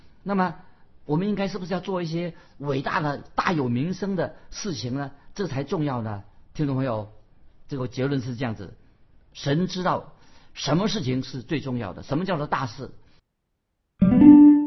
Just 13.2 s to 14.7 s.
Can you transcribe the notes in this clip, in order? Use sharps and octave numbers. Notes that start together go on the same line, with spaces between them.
G3
B3
D4